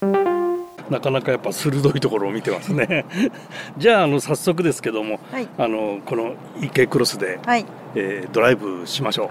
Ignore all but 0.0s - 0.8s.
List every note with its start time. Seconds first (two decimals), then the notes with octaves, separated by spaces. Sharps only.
0.02 G3
0.14 G4
0.26 F4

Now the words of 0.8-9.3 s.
なかなかやっぱ鋭いところを見てますね。じゃああの早速ですけどもはい。あのこの EK クロスで、はい。えードライブしましょう。